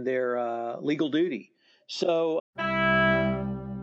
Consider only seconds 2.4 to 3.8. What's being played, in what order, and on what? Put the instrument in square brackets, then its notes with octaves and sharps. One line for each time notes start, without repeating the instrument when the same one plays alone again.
[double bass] C2 G3 [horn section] E4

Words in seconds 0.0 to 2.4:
their uh, legal duty. So